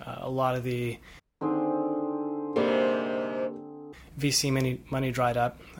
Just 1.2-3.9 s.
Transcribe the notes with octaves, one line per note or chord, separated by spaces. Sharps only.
D3 D#3 C4 G#4
G#2 C3 G3 A#3 G4